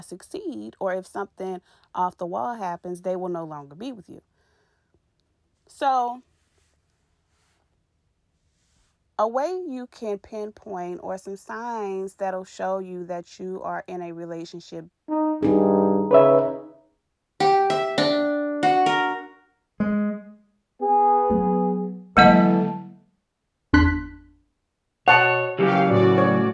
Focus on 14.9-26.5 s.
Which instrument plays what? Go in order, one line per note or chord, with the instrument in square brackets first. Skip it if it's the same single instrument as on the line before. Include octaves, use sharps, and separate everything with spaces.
[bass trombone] D#4
[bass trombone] G2 [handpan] D#4 G#4
[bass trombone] C#3 [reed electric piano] B4 C#5 E5
[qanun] G4
E5
D4
F#4
A#4
[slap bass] G#3
[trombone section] B3 G#4
[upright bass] F#3
[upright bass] D3 F#3 [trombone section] E3 A4 [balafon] G#3 A#3 D#5
[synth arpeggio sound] G1 E2 D4 C6 F#6 B6
[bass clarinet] B2 [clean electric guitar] C#5 [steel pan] F#5 A5
[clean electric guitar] C#3 E3 F#3 [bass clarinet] C#4 [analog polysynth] G4 F5
[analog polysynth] A2 F#4 D5
[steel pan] C#5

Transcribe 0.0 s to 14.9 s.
succeed, or if something off the wall happens, they will no longer be with you. So, a way you can pinpoint or some signs that'll show you that you are in a relationship